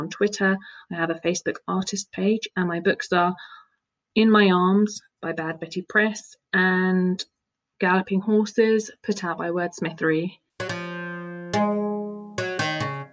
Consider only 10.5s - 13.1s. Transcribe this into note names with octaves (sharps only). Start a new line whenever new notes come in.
F#3
F3
G#3
F#3
D#3
C#3